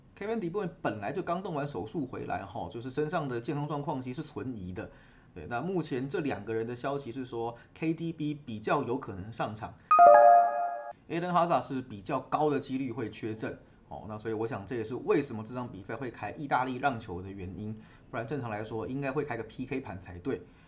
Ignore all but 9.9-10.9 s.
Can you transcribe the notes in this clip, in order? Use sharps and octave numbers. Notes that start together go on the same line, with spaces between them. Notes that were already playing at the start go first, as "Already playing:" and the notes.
D#6
F5
D5
G#5
F5